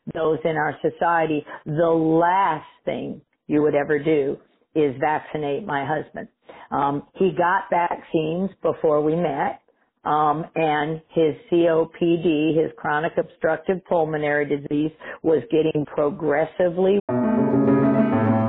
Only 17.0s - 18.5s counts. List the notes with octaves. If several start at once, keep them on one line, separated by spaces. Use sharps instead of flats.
B2
A3
C#3
C#3
C#3
A3 E5
E5
A3
A2
A2